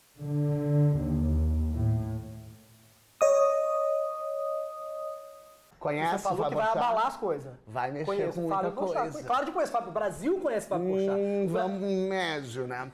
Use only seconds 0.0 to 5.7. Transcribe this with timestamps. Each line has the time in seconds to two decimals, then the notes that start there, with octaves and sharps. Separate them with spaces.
0.20 D3
0.98 D#2
1.73 A2
3.21 C#5 D#5 D#6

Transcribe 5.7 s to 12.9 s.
Conhece Você falou Fábio que vai Porchat? abalar as coisas. Vai mexer Conheço com Fábio muita Porchat. coisa. Claro que conhece Fábio. O Brasil conhece Fábio Porchat. Hum, Bra- vamos médio, né?